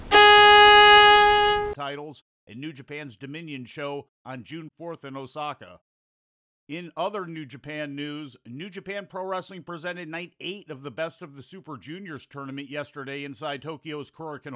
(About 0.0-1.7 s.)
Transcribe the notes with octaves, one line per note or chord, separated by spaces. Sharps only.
G#4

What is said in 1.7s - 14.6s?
titles in New Japan's Dominion show on June 4th in Osaka. In other New Japan news, New Japan Pro Wrestling presented night 8 of the Best of the Super Juniors tournament yesterday inside Tokyo's Korakuen